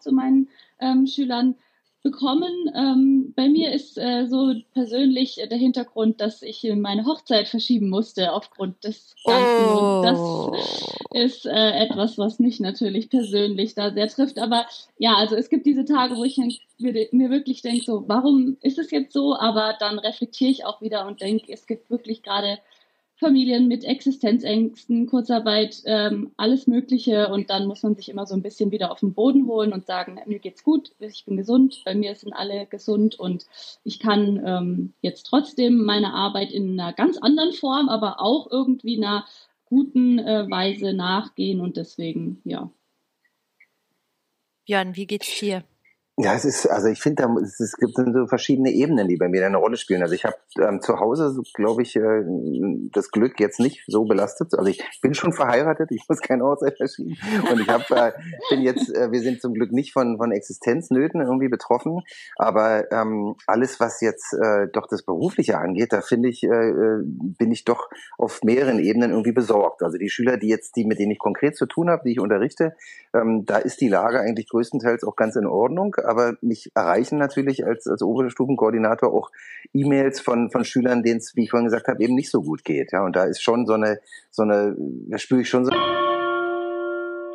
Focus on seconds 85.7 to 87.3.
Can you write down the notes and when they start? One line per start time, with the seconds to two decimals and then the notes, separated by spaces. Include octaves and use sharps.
85.71 F4 D5 C#6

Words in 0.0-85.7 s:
zu meinen ähm, Schülern bekommen. Ähm, bei mir ist äh, so persönlich der Hintergrund, dass ich meine Hochzeit verschieben musste aufgrund des Ganzen. Oh. Und das ist äh, etwas, was mich natürlich persönlich da sehr trifft. Aber ja, also es gibt diese Tage, wo ich mir wirklich denke, so, warum ist es jetzt so? Aber dann reflektiere ich auch wieder und denke, es gibt wirklich gerade Familien mit Existenzängsten, Kurzarbeit, ähm, alles Mögliche. Und dann muss man sich immer so ein bisschen wieder auf den Boden holen und sagen, mir geht's gut, ich bin gesund, bei mir sind alle gesund und ich kann ähm, jetzt trotzdem meine Arbeit in einer ganz anderen Form, aber auch irgendwie einer guten äh, Weise nachgehen. Und deswegen, ja. Björn, wie geht's dir? Ja, es ist, also ich finde, es, gibt so verschiedene Ebenen, die bei mir eine Rolle spielen. Also ich habe ähm, zu Hause, glaube ich, äh, das Glück jetzt nicht so belastet. Also ich bin schon verheiratet, ich muss keine Hochzeit verschieben. Und ich habe, äh, bin jetzt, äh, wir sind zum Glück nicht von von Existenznöten irgendwie betroffen. Aber ähm, alles, was jetzt äh, doch das Berufliche angeht, da finde ich, äh, äh, bin ich doch auf mehreren Ebenen irgendwie besorgt. Also die Schüler, die jetzt, die mit denen ich konkret zu tun habe, die ich unterrichte, ähm, da ist die Lage eigentlich größtenteils auch ganz in Ordnung aber mich erreichen natürlich als, als Oberstufenkoordinator auch E-Mails von, von Schülern, denen es, wie ich vorhin gesagt habe, eben nicht so gut geht. Ja, und da ist schon so eine, so eine, da spüre ich schon so